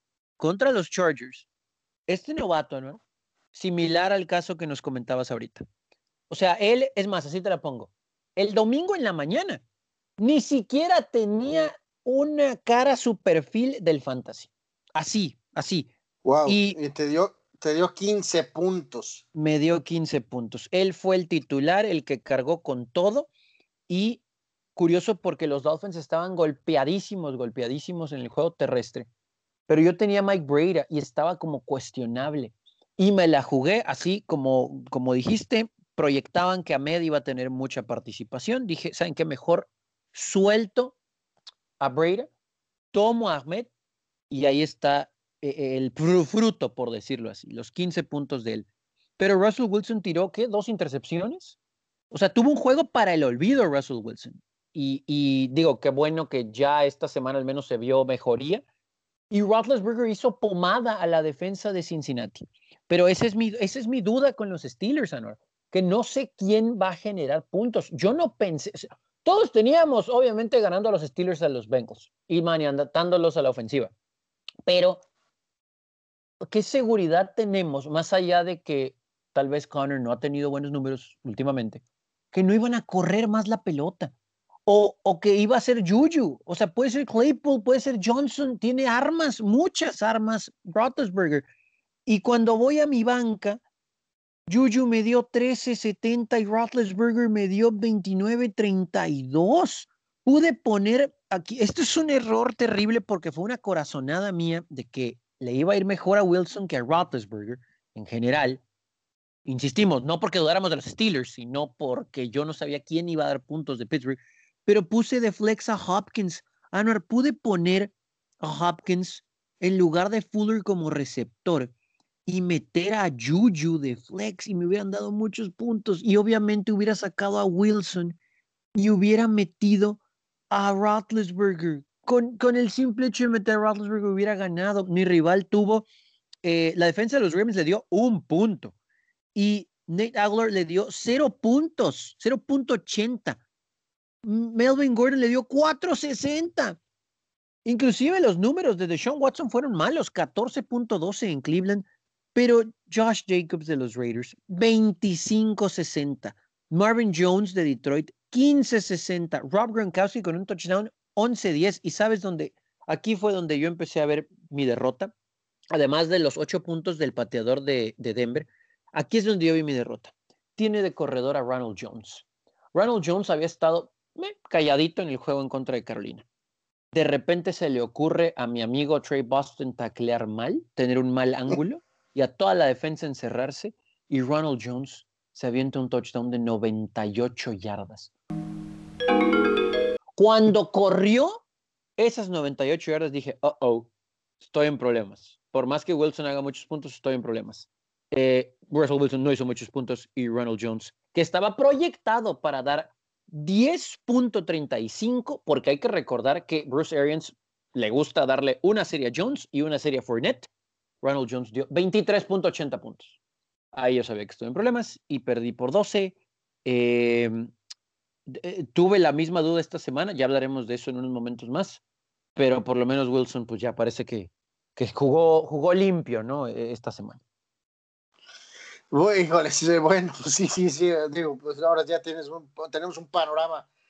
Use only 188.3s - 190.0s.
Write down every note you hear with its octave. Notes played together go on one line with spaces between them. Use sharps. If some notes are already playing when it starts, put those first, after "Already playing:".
Already playing: E3 G#3 D#4
B4
G#3 B3 D#4 F#4 A#4
E4
E4 G#4
F#4 A#4
F#4 A#4
B4 D#5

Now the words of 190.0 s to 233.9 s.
Cuando corrió esas 98 yardas, dije, oh, oh, estoy en problemas. Por más que Wilson haga muchos puntos, estoy en problemas. Eh, Russell Wilson no hizo muchos puntos y Ronald Jones, que estaba proyectado para dar 10.35, porque hay que recordar que Bruce Arians le gusta darle una serie a Jones y una serie a Fournette. Ronald Jones dio 23.80 puntos. Ahí yo sabía que estuve en problemas y perdí por 12. Em, eh, tuve la misma duda esta semana, ya hablaremos de eso en unos momentos más, pero por lo menos Wilson pues ya parece que, que jugó, jugó limpio, ¿no? E, esta semana. Bueno, pues sí, sí, sí, digo, pues ahora ya tienes tenemos un panorama